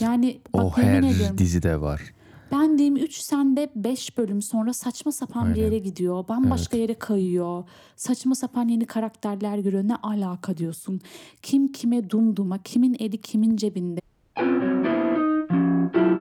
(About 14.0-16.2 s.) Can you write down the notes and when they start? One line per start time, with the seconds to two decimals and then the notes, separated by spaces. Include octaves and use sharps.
14.37 C4 C#4 F4 B4 G5 G#5
14.60 F#3 G3 C4 C#5
14.84 A#3 B3 D4 E4 C5
15.15 D#4
15.50 F3 C#4
15.94 F#3 A3 D4 E4 F4 G4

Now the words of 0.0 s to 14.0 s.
Yani bak o her ediyorum. dizide var. Ben diyeyim 3 sende 5 bölüm sonra saçma sapan bir yere gidiyor. Bambaşka yere kayıyor. Saçma sapan yeni karakterler görüyor. Ne alaka diyorsun. Kim kime dumduma, kimin eli kimin cebinde.